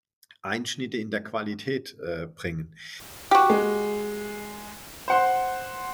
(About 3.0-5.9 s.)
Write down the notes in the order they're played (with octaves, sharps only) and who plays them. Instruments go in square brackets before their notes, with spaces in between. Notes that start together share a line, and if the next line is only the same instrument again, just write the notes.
[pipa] F#4 G4
[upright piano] G#3
C5 F#5 C6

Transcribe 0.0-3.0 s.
Einschnitte in der Qualität äh, bringen.